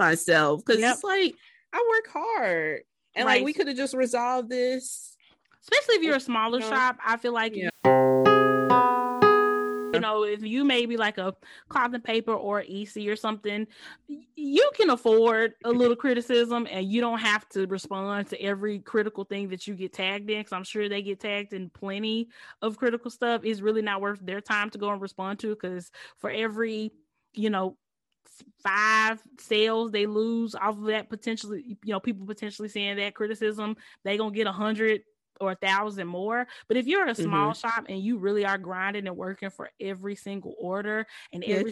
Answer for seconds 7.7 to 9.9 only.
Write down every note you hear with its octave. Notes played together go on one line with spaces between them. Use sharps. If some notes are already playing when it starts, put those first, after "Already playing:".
C3
G#4
B3
G#4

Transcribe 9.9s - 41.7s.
you know if you maybe like a Cloth and Paper or EC or something you can afford a little criticism and you don't have to respond to every critical thing that you get tagged in because i'm sure they get tagged in plenty of critical stuff it's really not worth their time to go and respond to because for every you know five sales they lose off of that potentially you know people potentially saying that criticism they gonna get a hundred or a thousand more. But if you're a small mm-hmm. shop and you really are grinding and working for every single order and yeah, every